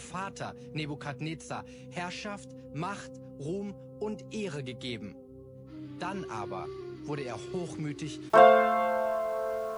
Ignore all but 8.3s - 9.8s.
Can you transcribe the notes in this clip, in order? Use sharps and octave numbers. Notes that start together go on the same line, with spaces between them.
A3 C5 F5